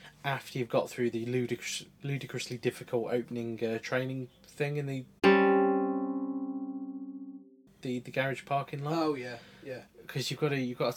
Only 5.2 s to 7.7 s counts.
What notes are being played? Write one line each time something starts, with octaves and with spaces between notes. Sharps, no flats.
G3 C4 C#4